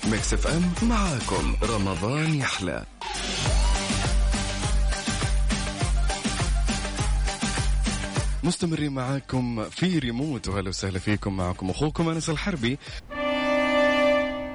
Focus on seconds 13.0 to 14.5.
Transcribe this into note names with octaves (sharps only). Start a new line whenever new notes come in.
C4 D4 D#4 D5